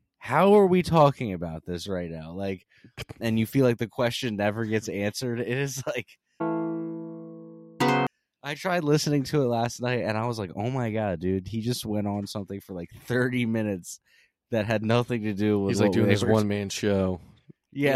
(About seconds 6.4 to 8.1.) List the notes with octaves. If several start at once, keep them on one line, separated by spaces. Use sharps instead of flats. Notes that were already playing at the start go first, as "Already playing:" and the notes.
Already playing: E3 A3 F5
C#3 F#3 B3 B4
C5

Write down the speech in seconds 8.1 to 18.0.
I tried listening to it last night and I was like, oh my God, dude, he just went on something for like 30 minutes that had nothing to do with He's like doing we this were- one man show. Yeah, Yeah.